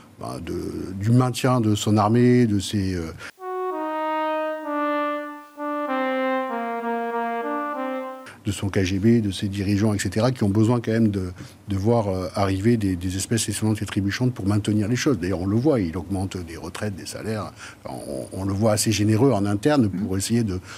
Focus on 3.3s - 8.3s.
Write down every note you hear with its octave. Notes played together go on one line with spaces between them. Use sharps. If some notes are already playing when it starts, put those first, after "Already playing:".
F#4
D#4
D4
D4
C4
A#3
A#3
A#3
D4
C4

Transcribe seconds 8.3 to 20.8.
de son KGB, de ses dirigeants, etc., qui ont besoin quand même de, de voir euh, arriver des, des espèces excellentes et trébuchantes pour maintenir les choses. D'ailleurs, on le voit, il augmente des retraites, des salaires. on, on, le voit assez généreux en interne pour essayer de,